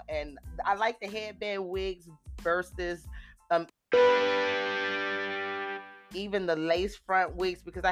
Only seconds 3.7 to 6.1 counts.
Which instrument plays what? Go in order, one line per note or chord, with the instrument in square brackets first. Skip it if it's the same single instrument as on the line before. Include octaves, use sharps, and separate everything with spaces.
[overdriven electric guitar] G3 D4 [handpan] B4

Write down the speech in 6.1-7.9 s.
even the lace front wigs because I